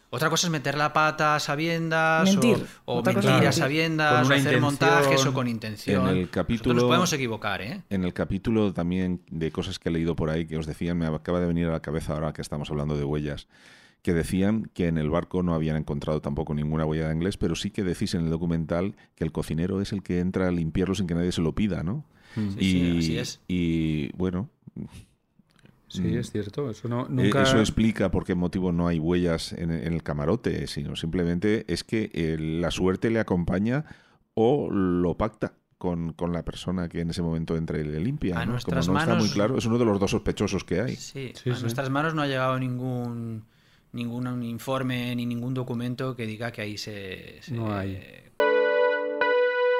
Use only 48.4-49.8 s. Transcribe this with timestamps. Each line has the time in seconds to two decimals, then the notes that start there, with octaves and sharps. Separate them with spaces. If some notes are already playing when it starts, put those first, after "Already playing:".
Already playing: A3 D4 A4 B4 D5
49.21 B4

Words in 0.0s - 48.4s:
Otra cosa es meter la pata a sabiendas Mentir. o, o cosa mentir a sabiendas o hacer montajes o con intención. En el Nosotros capítulo- nos podemos equivocar, ¿eh? En el capítulo también de cosas que he leído por ahí que os decían, me acaba de venir a la cabeza ahora que estamos hablando de huellas, que decían que en el barco no habían encontrado tampoco ninguna huella de inglés, pero sí que decís en el documental que el cocinero es el que entra a limpiarlo sin que nadie se lo pida, ¿no? Sí, y, sí, así es. y bueno, Sí, es cierto. Eso no, eh, nunca... eso explica por qué motivo no hay huellas en, en el camarote, sino simplemente es que eh, la suerte le acompaña o lo pacta. Con, con la persona que en ese momento entre y le limpia. A ¿no? nuestras Como no está manos- muy claro, es uno de los dos sospechosos que hay. Sí, Sí, a sí. nuestras manos no ha llegado ningún ningún informe ni ningún documento que diga que ahí se, se- No hay.